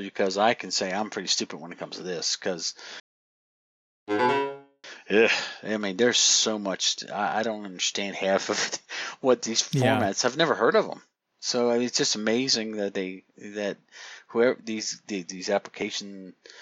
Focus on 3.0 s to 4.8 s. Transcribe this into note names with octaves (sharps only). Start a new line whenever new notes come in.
G#2
B2
C#3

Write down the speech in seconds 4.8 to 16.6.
I mean, there's so much I, I, don't understand half of it, what these formats. Yeah. I've never heard of them. So I mean, it's just amazing that they that whoever these these application